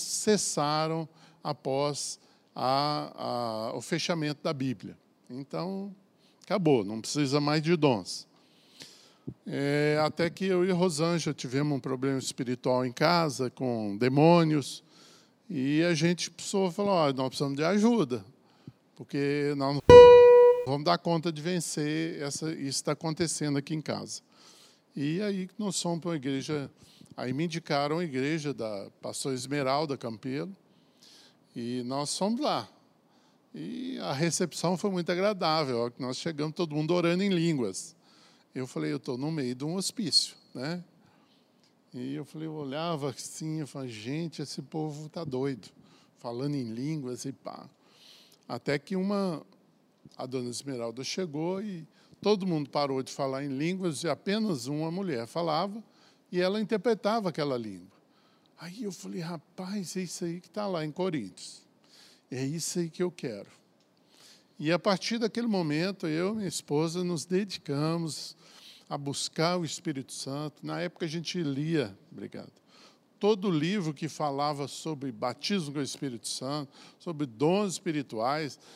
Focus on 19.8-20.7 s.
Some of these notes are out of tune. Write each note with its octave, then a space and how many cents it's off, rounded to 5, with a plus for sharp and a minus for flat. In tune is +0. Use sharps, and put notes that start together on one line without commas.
B4 -25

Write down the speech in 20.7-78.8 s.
vamos dar conta de vencer essa, isso está acontecendo aqui em casa. E aí nós fomos para uma igreja, aí me indicaram a igreja da pastor Esmeralda Campelo, e nós fomos lá. E a recepção foi muito agradável. Nós chegamos, todo mundo orando em línguas. Eu falei, eu estou no meio de um hospício, né? E eu falei, eu olhava assim, eu falei, gente, esse povo está doido, falando em línguas e pá. Até que uma, a dona Esmeralda chegou e todo mundo parou de falar em línguas e apenas uma mulher falava e ela interpretava aquela língua. Aí eu falei, rapaz, é isso aí que está lá em Coríntios. É isso aí que eu quero. E a partir daquele momento, eu e minha esposa nos dedicamos a buscar o Espírito Santo. Na época a gente lia, obrigado, todo livro que falava sobre batismo com o Espírito Santo, sobre dons espirituais,